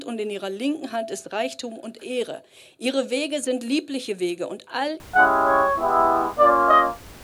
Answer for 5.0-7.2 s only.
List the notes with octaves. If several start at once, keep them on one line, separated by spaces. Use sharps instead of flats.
G#3 C#4 E4 G4 F#5
C#5
G#3 B3 E4 G4
A#3 C#4 F4 D5
D#5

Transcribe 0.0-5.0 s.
und in ihrer linken Hand ist Reichtum und Ehre. Ihre Wege sind liebliche Wege und all